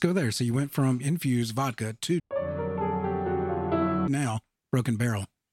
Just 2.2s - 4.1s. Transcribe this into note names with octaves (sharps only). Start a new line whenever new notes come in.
C#5
F2 D3 F#3 D5
A#4
A4
G#4
G4
F#4
F4
E4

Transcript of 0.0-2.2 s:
go there. So you went from infused vodka to